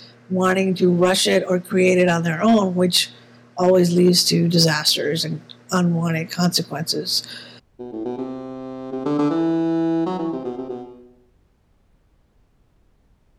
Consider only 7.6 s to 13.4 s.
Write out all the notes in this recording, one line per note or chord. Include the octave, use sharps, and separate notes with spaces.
B2
A2
B2
C3
C3
D3
D3
E3
F#3
E3
C3
B2
C3
B2